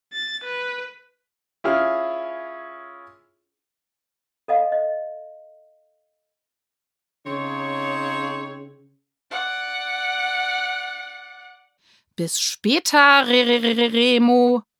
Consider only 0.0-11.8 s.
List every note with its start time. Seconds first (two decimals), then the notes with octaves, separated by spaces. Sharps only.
0.12 A6
0.44 B4
1.64 C#4 E4 F4 G#4 F6
4.48 A4 D#5 F5
4.72 D#5
7.26 C#3 C4 D#4 C#5
9.31 D5 F#5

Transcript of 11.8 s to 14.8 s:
Bis später, Re -Re -Re Remo,